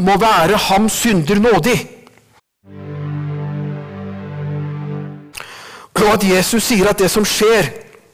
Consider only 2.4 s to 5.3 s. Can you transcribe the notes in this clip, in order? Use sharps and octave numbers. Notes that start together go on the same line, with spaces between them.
G2 D3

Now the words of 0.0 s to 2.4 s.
må være ham synder nådig,